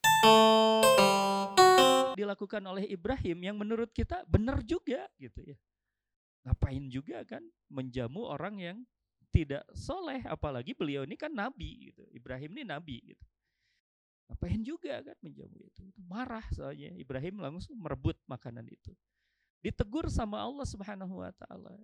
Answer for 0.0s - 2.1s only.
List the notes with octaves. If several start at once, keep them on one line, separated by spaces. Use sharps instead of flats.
A5
A3
C5
G3
F#4
C4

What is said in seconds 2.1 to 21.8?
dilakukan oleh Ibrahim yang menurut kita benar juga gitu ya. Ngapain juga kan menjamu orang yang tidak soleh, apalagi beliau ini kan nabi gitu. Ibrahim ini nabi gitu. Ngapain juga kan menjamu itu. Marah soalnya Ibrahim langsung merebut makanan itu. Ditegur sama Allah Subhanahu wa taala